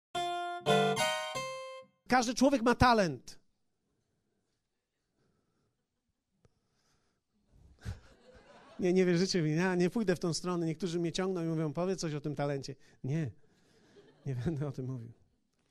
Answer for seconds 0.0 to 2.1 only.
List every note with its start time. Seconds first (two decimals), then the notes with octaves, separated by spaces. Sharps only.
0.15 F4
0.66 D3 G3 F4 B4
0.96 D#5 F#5 G5 A#5 C6
1.35 C5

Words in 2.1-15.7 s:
Każdy człowiek ma talent. Nie, nie wierzycie mi, ja nie pójdę w tą stronę. Niektórzy mnie ciągną i mówią, powiedz coś o tym talencie. Nie, nie będę o tym mówił.